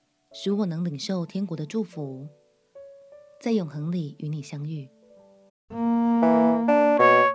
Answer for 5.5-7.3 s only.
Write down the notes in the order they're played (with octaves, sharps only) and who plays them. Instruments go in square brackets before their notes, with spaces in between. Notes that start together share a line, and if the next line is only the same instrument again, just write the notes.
[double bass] A#3
[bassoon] E3
D4
[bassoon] B2 [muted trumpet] C#5